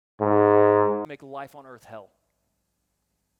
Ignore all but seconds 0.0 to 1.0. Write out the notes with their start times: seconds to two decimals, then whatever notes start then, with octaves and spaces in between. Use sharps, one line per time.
0.21 G#2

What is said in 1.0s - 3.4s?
make life on earth hell.